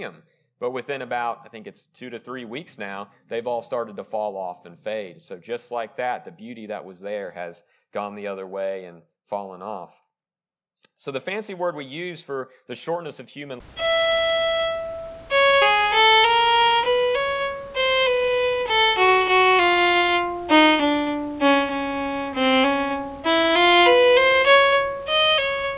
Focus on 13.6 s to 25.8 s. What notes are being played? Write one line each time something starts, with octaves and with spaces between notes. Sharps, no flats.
E5
C#5
G#4
A4
A#4
B4
C#5
C5
B4
A4
F#4
F#4
F4
D#4
D4
C#4
C#4
C4
C#4
E4
F4
B4
C5
C#5
D#5
C#5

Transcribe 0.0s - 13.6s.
them. But within about, I think it's two to three weeks now, they've all started to fall off and fade. So just like that, the beauty that was there has gone the other way and fallen off. So the fancy word we use for the shortness of human